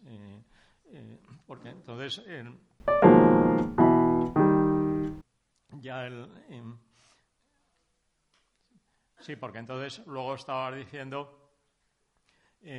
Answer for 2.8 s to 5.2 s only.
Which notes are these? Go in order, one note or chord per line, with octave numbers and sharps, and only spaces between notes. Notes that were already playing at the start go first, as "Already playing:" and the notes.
D5
B2 D#3 F3 F#3 G#3 A#3
B2 E3 B5
D#3 G3